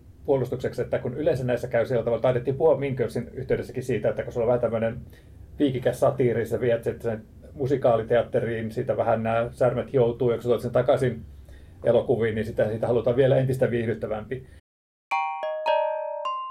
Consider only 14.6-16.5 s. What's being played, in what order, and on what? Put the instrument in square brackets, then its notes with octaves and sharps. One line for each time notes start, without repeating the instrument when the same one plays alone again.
[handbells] G5 A#5 C#6 D7
D#5
D5 D#5 A5 A#5
C6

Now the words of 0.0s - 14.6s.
puolustukseksi, että kun yleensä näissä käy sillä tavalla, taidettiin puhua Minkersin yhteydessäkin siitä, että kun sulla on vähän tämmöinen piikikäs satiiri, sä viet sen musikaaliteatteriin, siitä vähän nämä särmet joutuu, ja kun sä sen takaisin elokuviin, niin sitä, siitä halutaan vielä entistä viihdyttävämpi.